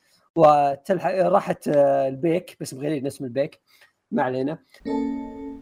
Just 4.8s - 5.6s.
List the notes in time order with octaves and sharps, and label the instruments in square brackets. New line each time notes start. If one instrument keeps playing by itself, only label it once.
[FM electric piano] A#3 C#4 A4 D#5 A5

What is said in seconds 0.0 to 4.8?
وتلحق راحت آه، البيك بس مغيرين اسم البيك. ما علينا.